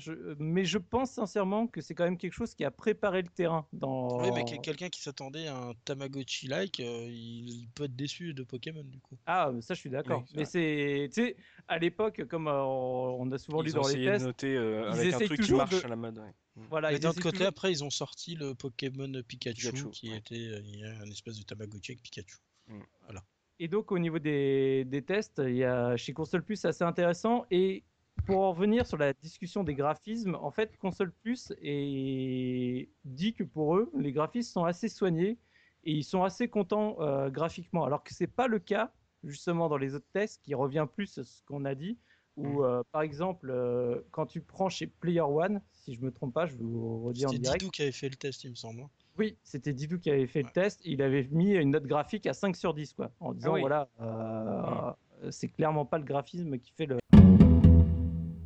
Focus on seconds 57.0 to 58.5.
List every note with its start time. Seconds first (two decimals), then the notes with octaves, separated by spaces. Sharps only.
57.13 E2
57.17 F#2
57.40 E2
57.64 E2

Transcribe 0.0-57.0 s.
Je, mais je pense sincèrement que c'est quand même quelque chose qui a préparé le terrain dans. Oui, mais quel- quelqu'un qui s'attendait à un Tamagotchi-like, euh, il, peut être déçu de Pokémon, du coup. Ah, ça je suis d'accord. Oui, mais c'est, tu sais, à l'époque, comme euh, on a souvent lu Ils ont dans les essayé de tests, noter euh, ils avec un essayent truc qui toujours marche de- à la mode. ouais. voilà. mais ils d'un autre côté, toujours- après, ils ont sorti le Pokémon Pikachu, Pikachu, qui ouais. était euh, un espèce de Tamagotchi avec Pikachu. Et donc au niveau des, des tests, il y a chez Console Plus c'est assez intéressant. Et pour en revenir sur la discussion des graphismes, en fait Console Plus est... dit que pour eux, les graphismes sont assez soignés et ils sont assez contents euh, graphiquement, alors que c'est pas le cas justement dans les autres tests, qui revient plus à ce qu'on a dit. où, euh, par exemple, euh, quand tu prends chez Player One, si je me trompe pas, je vous redis en C'était direct. Didou qui avait fait le test, il me semble. Oui, c'était Didou qui avait fait Ouais. le test. Il avait mis une note graphique à 5 sur 10, quoi, en disant Ah oui. voilà, euh, c'est clairement pas le graphisme qui fait le.